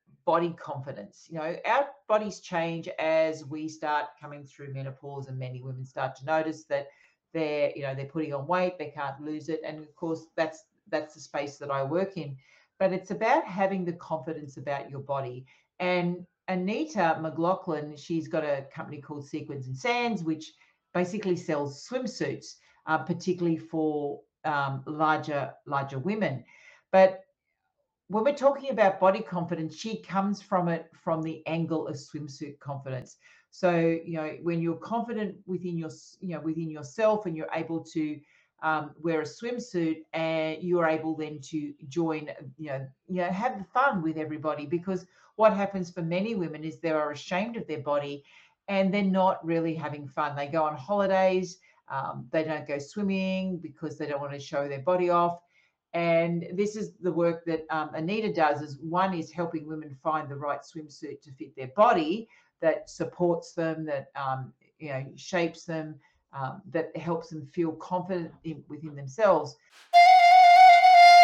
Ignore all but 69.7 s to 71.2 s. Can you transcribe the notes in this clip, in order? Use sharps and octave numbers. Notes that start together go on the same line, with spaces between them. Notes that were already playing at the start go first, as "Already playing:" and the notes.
F5
F#5
F5
F#5
F5
F#5
F5
F#5
F5